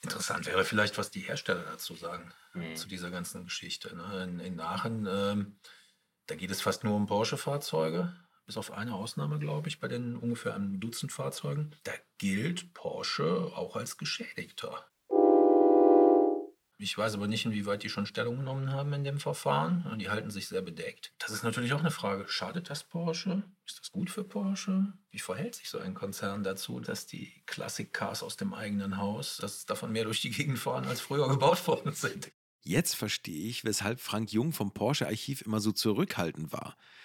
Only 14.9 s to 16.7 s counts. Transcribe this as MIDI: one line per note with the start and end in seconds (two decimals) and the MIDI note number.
15.12 16.46 62
15.12 16.46 63
15.12 16.46 65
15.12 16.46 67
15.12 16.46 68
15.12 16.46 71